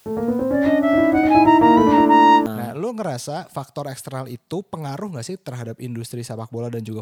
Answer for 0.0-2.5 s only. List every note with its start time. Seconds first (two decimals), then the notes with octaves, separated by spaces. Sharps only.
0.06 A3
0.17 A#3
0.28 B3
0.39 C4
0.50 C#4 D5
0.65 D4 D#5
0.81 E5
0.93 D#4
0.97 E4
1.13 D#4 F#5
1.23 D#4
1.29 G#5
1.35 E4
1.45 E4 A#5
1.61 A#3 A#5
1.76 A3 B5
1.87 D4
1.93 A#5
1.98 E4
2.08 A#5